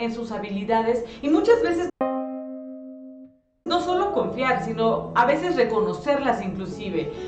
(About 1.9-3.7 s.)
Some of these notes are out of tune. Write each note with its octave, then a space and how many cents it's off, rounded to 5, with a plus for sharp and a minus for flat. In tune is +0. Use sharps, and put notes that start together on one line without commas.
C4 +10 D#5 +0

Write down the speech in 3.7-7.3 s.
no solo confiar, sino a veces reconocerlas inclusive,